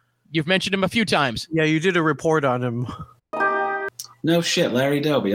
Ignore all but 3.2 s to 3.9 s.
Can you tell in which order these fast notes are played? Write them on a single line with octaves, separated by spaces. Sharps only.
D#5 A#5 G4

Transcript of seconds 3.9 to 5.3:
No shit, Larry Doby.